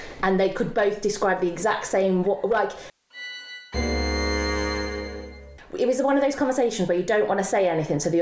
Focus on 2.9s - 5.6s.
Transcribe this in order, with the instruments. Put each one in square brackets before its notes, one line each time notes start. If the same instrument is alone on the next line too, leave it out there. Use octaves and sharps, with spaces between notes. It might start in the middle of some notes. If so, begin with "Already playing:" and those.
[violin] F#6 B6
[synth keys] C#2 B4 D5 [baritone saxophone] G#2 [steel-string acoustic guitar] A#3 B3 F#4 [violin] C7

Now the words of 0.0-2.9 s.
and they could both describe the exact same wa- like